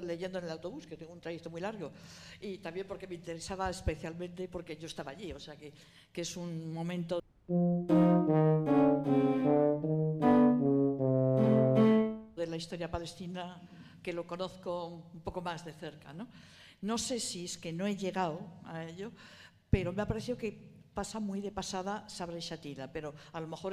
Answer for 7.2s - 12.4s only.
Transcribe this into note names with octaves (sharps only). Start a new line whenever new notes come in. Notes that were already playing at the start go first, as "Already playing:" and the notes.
F3
F3 D#4
D#3
D3 C#4
C#3 C4
D3
D#3
D3 B3
C#3
C3
A3
A3